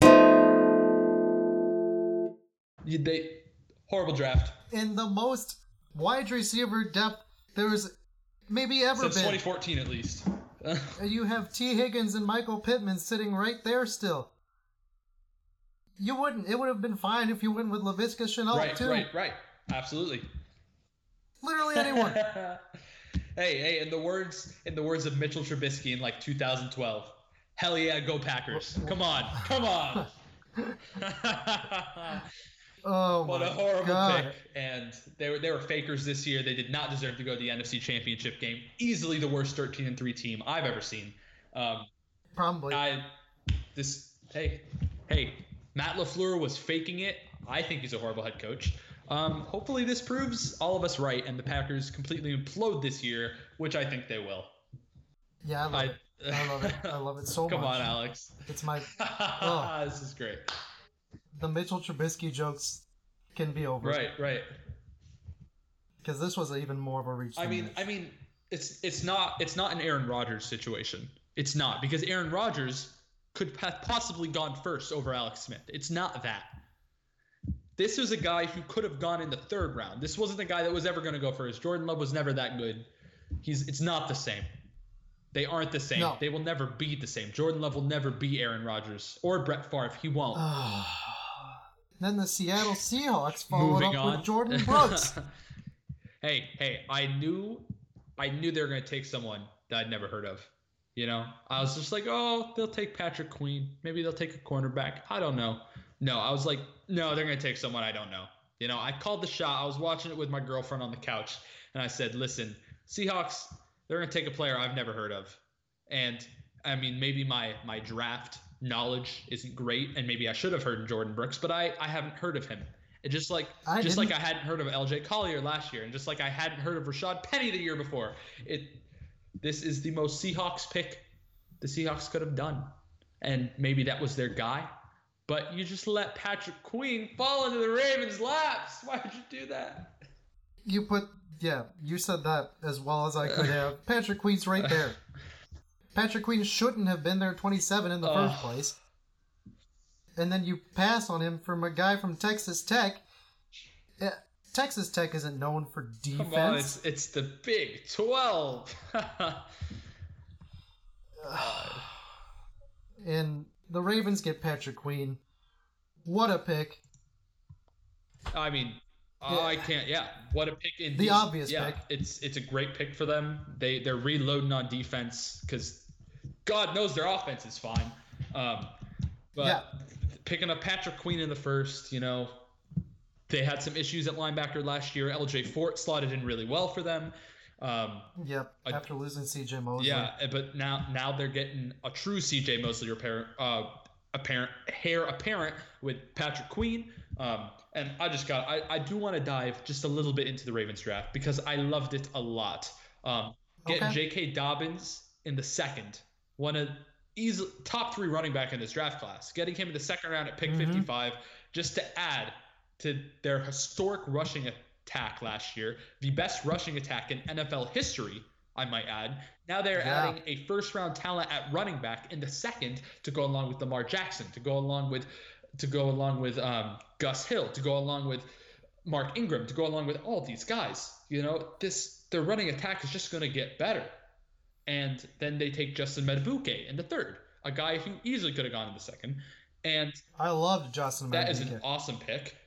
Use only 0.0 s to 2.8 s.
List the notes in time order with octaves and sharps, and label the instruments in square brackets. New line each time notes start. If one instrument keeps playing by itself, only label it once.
[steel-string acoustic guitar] F3 A3 [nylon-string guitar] B3 D#4